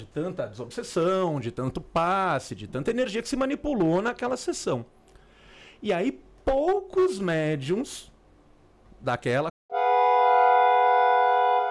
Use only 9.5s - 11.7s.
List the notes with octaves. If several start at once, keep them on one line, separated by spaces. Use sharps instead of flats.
G#4 B4 F5 F#5